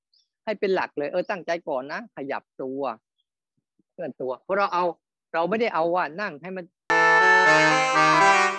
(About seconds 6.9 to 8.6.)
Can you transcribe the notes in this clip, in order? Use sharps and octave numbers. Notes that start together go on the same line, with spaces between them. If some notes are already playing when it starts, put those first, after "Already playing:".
Already playing: E3 A4
F#3
D#3 D#4
C4
D#3 D#4 G4
E4
G3 G4
F#4